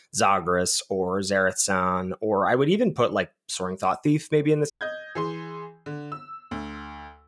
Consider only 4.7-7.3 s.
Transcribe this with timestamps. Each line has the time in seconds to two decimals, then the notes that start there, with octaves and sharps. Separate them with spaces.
4.81 D#5 G6 G#6
5.15 E3 G#4 C6
5.86 D3
6.12 E6
6.51 D2